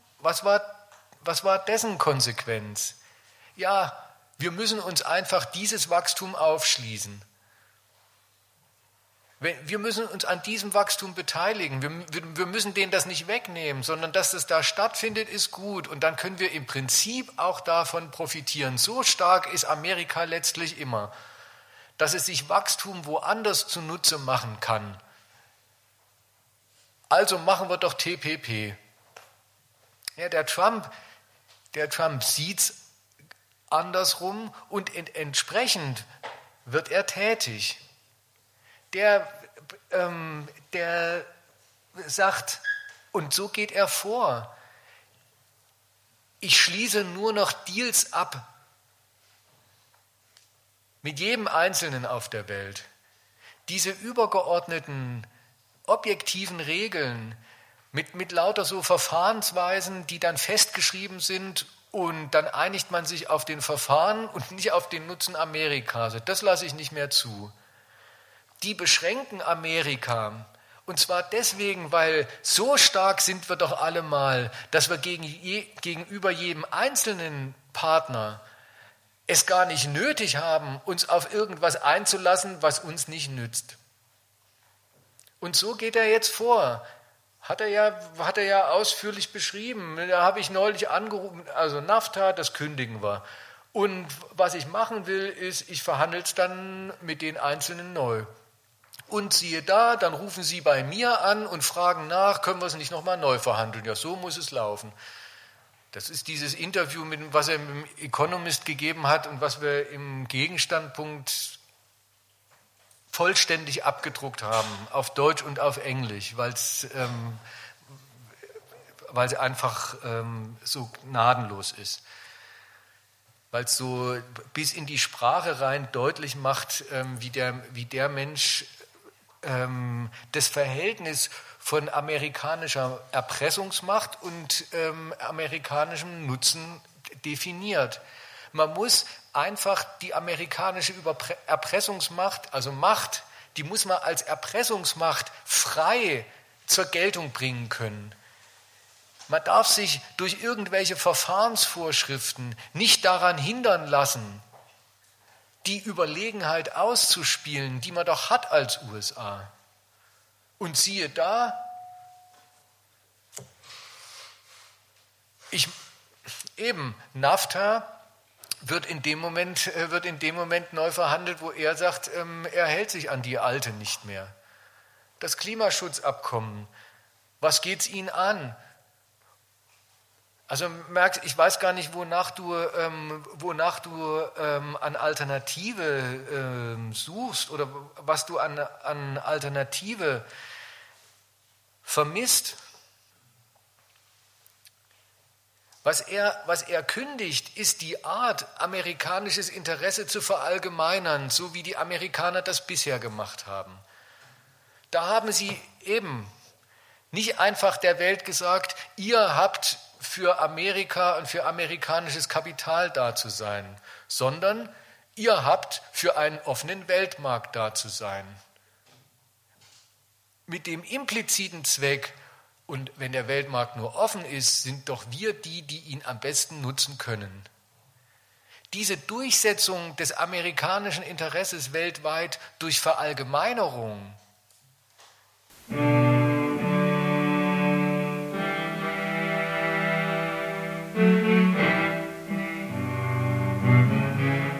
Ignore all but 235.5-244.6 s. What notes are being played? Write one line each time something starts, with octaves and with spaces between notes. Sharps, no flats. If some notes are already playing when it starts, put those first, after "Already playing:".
B2 D3
D3 F#3
E3 G3
E3 G3
F#3 A3
F#3 A3
E3 G3
E3 G3
G2 B2
G2 B2
A2 C#3
C#3 E3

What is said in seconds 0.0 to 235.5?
was war, was war dessen Konsequenz? Ja, wir müssen uns einfach dieses Wachstum aufschließen. Wir müssen uns an diesem Wachstum beteiligen. Wir, wir, müssen denen das nicht wegnehmen, sondern dass es da stattfindet, ist gut. Und dann können wir im Prinzip auch davon profitieren. So stark ist Amerika letztlich immer, dass es sich Wachstum woanders zunutze machen kann. Also machen wir doch TPP. Ja, der Trump, der Trump sieht's andersrum und entsprechend wird er tätig der, ähm, der sagt, und so geht er vor, ich schließe nur noch Deals ab mit jedem Einzelnen auf der Welt. Diese übergeordneten, objektiven Regeln mit, mit lauter so Verfahrensweisen, die dann festgeschrieben sind und dann einigt man sich auf den Verfahren und nicht auf den Nutzen Amerikas. Das lasse ich nicht mehr zu die beschränken Amerika. Und zwar deswegen, weil so stark sind wir doch alle mal, dass wir gegen je, gegenüber jedem einzelnen Partner es gar nicht nötig haben, uns auf irgendwas einzulassen, was uns nicht nützt. Und so geht er jetzt vor. Hat er ja, hat er ja ausführlich beschrieben. Da habe ich neulich angerufen, also NAFTA, das kündigen wir. Und was ich machen will, ist, ich verhandle es dann mit den Einzelnen neu. Und siehe da, dann rufen Sie bei mir an und fragen nach, können wir es nicht nochmal neu verhandeln? Ja, so muss es laufen. Das ist dieses Interview, mit, was er im Economist gegeben hat und was wir im Gegenstandpunkt vollständig abgedruckt haben, auf Deutsch und auf Englisch, weil es ähm, einfach ähm, so gnadenlos ist. Weil es so bis in die Sprache rein deutlich macht, ähm, wie, der, wie der Mensch ähm, das Verhältnis von amerikanischer Erpressungsmacht und ähm, amerikanischem Nutzen definiert. Man muss einfach die amerikanische Überpre Erpressungsmacht, also Macht, die muss man als Erpressungsmacht frei zur Geltung bringen können. Man darf sich durch irgendwelche Verfahrensvorschriften nicht daran hindern lassen, die Überlegenheit auszuspielen, die man doch hat als USA. Und siehe da, ich, eben, NAFTA wird in, dem Moment, äh, wird in dem Moment neu verhandelt, wo er sagt, ähm, er hält sich an die alte nicht mehr. Das Klimaschutzabkommen, was geht es Ihnen an? Also merkst, ich weiß gar nicht, wonach du, ähm, wonach du ähm, an Alternative ähm, suchst oder was du an, an Alternative vermisst. Was er, was er kündigt, ist die Art, amerikanisches Interesse zu verallgemeinern, so wie die Amerikaner das bisher gemacht haben. Da haben sie eben nicht einfach der Welt gesagt, ihr habt für Amerika und für amerikanisches Kapital da zu sein, sondern ihr habt für einen offenen Weltmarkt da zu sein. Mit dem impliziten Zweck, und wenn der Weltmarkt nur offen ist, sind doch wir die, die ihn am besten nutzen können. Diese Durchsetzung des amerikanischen Interesses weltweit durch Verallgemeinerung